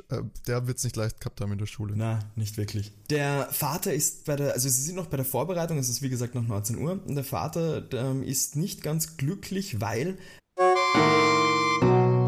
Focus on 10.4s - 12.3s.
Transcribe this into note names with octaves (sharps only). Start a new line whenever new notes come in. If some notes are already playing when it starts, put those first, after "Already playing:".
F#4 C#5
C6 D6
A2 D#3 E4 A#4 F#5
B2 F#3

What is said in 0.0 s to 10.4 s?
Äh, der wird es nicht leicht gehabt haben in der Schule. Na, nicht wirklich. Der Vater ist bei der, also sie sind noch bei der Vorbereitung, es ist wie gesagt noch 19 Uhr, und der Vater ähm, ist nicht ganz glücklich, weil